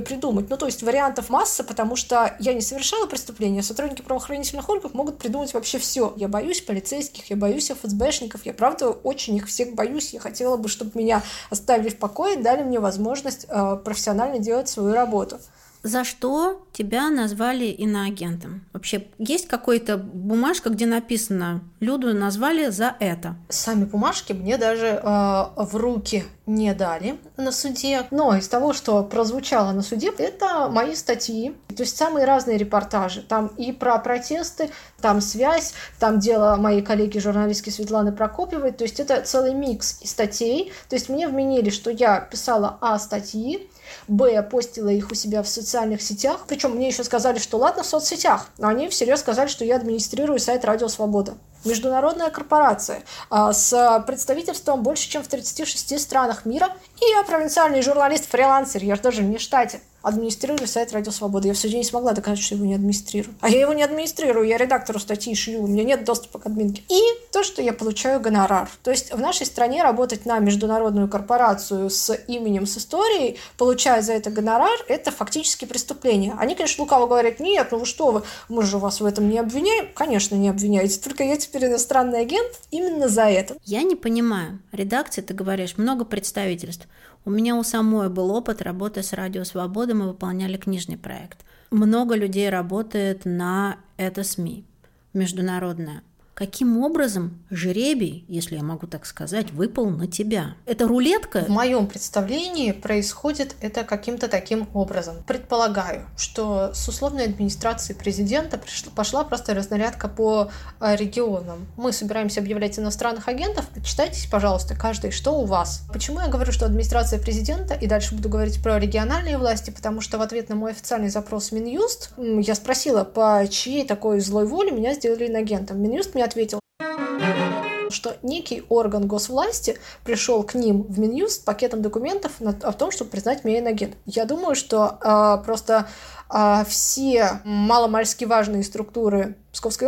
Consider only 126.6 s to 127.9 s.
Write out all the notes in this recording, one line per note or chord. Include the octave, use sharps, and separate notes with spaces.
D#4
B3 C#4
F3 F#3 G4
F3 C4 A#4
G#3
G#4